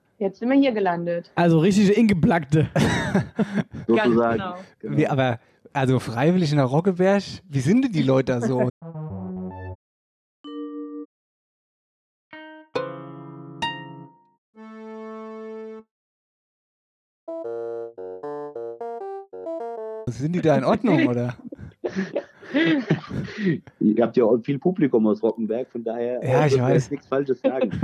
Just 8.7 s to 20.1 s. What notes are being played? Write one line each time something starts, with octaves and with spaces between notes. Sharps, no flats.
E3
D#3
G2 F#3
F#2
A5
D4 A#4
D#4
C#3 E3 F3 B4 C5
A#5
A3 A4
E4
A#2
F#2
D3
A#2
A#3
G4
F#2
E4
A#3
A3